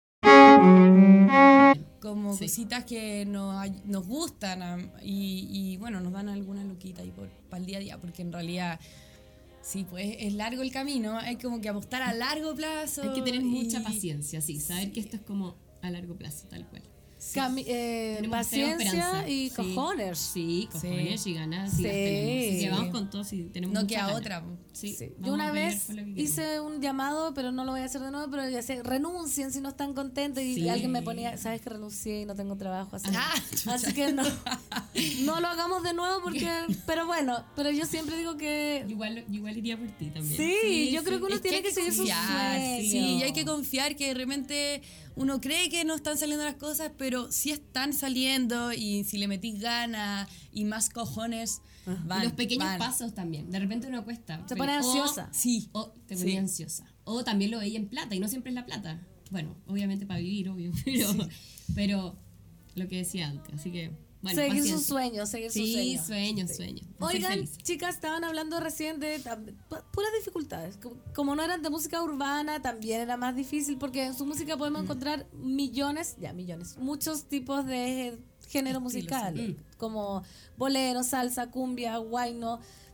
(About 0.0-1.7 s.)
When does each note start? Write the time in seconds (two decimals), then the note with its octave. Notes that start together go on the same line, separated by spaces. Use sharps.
0.24 C#4 G#4
0.60 F#3
0.93 G3
1.31 C#4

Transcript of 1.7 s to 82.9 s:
como sí. cositas que nos, nos gustan y, y, bueno, nos dan alguna luquita ahí por, para el día a día, porque en realidad, sí, pues es largo el camino, hay como que apostar a largo plazo. Hay que tener y- mucha paciencia, sí, saber que esto es como a largo plazo, tal cual. Cami- eh, paciencia y Sí. cojones. Sí, cojones y ganas. Sí. Así que vamos con todo, sí, tenemos No queda otra. Sí, Sí. vamos Yo una vez que hice un llamado, pero no lo voy a hacer de nuevo, pero ya sé, renuncien si no están contentos. Y Sí. alguien me ponía, sabes que renuncié y no tengo trabajo. Así, Ah, así que no, no lo hagamos de nuevo porque, pero bueno, pero yo siempre digo que... Igual, igual iría por ti también. Sí, yo creo que uno Es tiene hay que, seguir sus sueños. Sí, y hay que confiar que de repente uno cree que no están saliendo las cosas, pero sí están saliendo y si le metís ganas y más cojones, van, y los pequeños van. pasos también. De repente uno cuesta. Se pero- pone o- ansiosa. Sí. O te ponía Sí. ansiosa. O también lo veía en plata, y no siempre es la plata. Bueno, obviamente para vivir, obvio, pero, pero lo que decía antes. Así que, bueno. seguir sus sueños, seguir sus Sí, sueños. sueños, sueños. Por ser Oigan, chicas, estaban hablando recién de pu- puras dificultades. Como- no eran de música urbana, también era más difícil porque en su música Mm. podemos encontrar millones, ya millones, muchos tipos de género musical, sí. como bolero, salsa, cumbia, guayno.